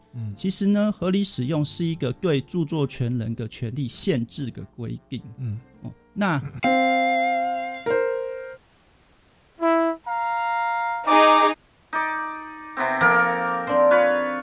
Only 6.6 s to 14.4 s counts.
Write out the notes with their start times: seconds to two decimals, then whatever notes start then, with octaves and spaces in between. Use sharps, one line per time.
6.64 C4 F5
7.86 A#4 C5
9.61 E4
10.07 F5 A#5
11.06 D#4 G#4 D6
11.93 D#4 D5
12.77 C3 B3 C4
13.01 F3 A#3 A4 A#4
13.67 C4 D4 C5
13.91 F4 B4 C#5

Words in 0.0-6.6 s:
嗯其实呢，合理使用是一个对著作权人的权利限制的规定。嗯哦，那